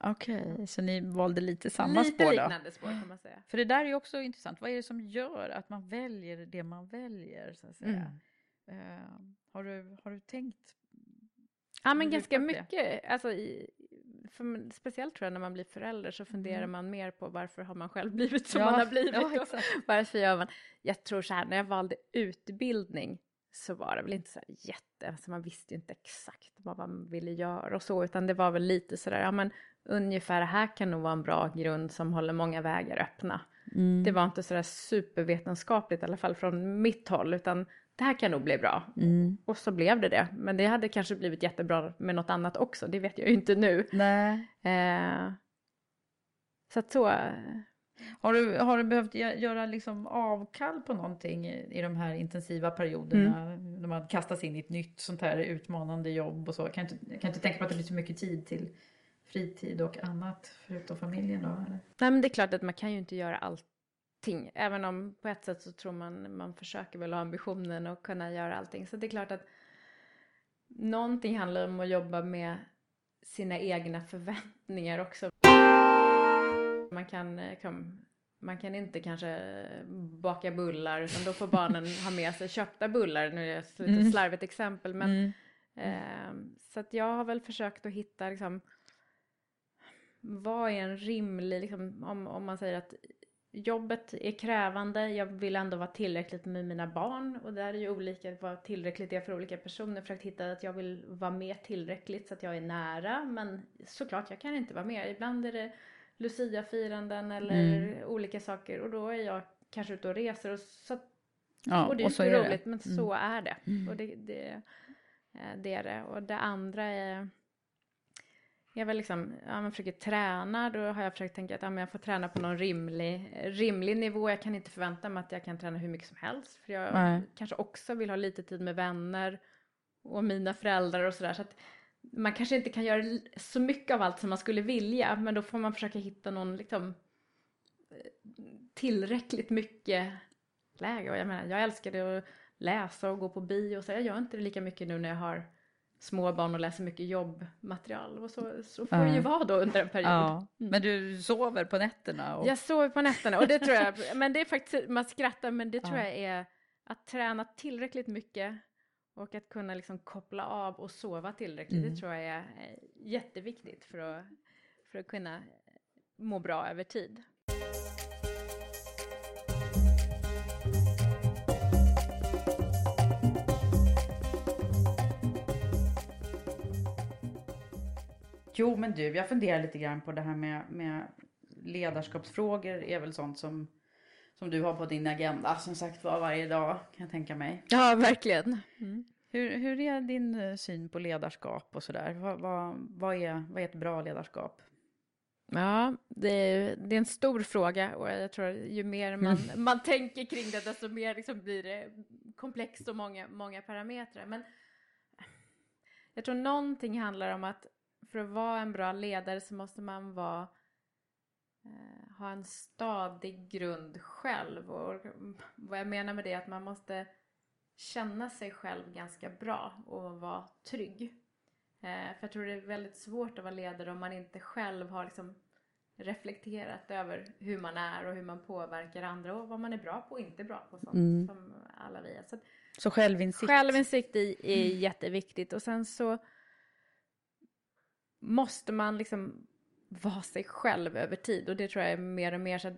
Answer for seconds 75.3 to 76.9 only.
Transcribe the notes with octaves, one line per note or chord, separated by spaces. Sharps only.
A#3 C4 D#4 G4 A#4 A5 C6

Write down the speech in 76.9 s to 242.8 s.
Man kan, eh, kan, man kan inte kanske baka bullar utan då får barnen ha med sig köpta bullar. Nu är det ett lite Mm. slarvigt exempel men Mm. Ehm, så att jag har väl försökt att hitta liksom, vad är en rimlig, liksom, om, om man säger att jobbet är krävande, jag vill ändå vara tillräckligt med mina barn och där är ju olika vad tillräckligt är för olika personer. Försökt hitta att jag vill vara med tillräckligt så att jag är nära men såklart jag kan inte vara med. Ibland är det Lucia-firanden eller olika saker och då är jag kanske ute och reser och så Ja, och det är och så inte är det. roligt, men så är det. Och det, det, eh, det är det. Och det andra är... Jag vill liksom, ja, man försöker träna, då har jag försökt tänka att ja, men jag får träna på någon rimlig, rimlig nivå. Jag kan inte förvänta mig att jag kan träna hur mycket som helst. För jag Nej. kanske också vill ha lite tid med vänner och mina föräldrar och sådär. Så att man kanske inte kan göra så mycket av allt som man skulle vilja, men då får man försöka hitta någon liksom tillräckligt mycket läge. Och jag menar, jag älskade att läsa och gå på bio. Så jag gör inte det lika mycket nu när jag har små barn och läser mycket jobbmaterial. Och så, så får det ju vara då under en period. Ja. Men du sover på nätterna? Och... Jag sover på nätterna och det tror jag, men det är faktiskt, man skrattar, men det tror Ja. jag är att träna tillräckligt mycket och att kunna liksom koppla av och sova tillräckligt. Mm. Det tror jag är eh, jätteviktigt för att, för att kunna må bra över tid. Jo, men du, jag funderar lite grann på det här med, med ledarskapsfrågor är väl sånt som, som du har på din agenda, som sagt var varje dag, kan jag tänka mig. Ja, verkligen. Hur, hur är din eh, syn på ledarskap och sådär? Vad, vad, vad, är, vad är ett bra ledarskap? Ja, det är, det är en stor fråga och jag tror ju mer man, man tänker kring det desto mer liksom blir det komplext och många, många parametrar. Men jag tror någonting handlar om att för att vara en bra ledare så måste man vara eh, ha en stadig grund själv. Och vad jag menar med det är att man måste känna sig själv ganska bra och vara trygg. Eh, för jag tror det är väldigt svårt att vara ledare om man inte själv har liksom reflekterat över hur man är och hur man påverkar andra och vad man är bra på och inte bra på. Sånt Mm. som alla vi är. Så, Så självinsikt. självinsikt är, är jätteviktigt och sen så måste man liksom vara sig själv över tid och det tror jag är mer och mer så att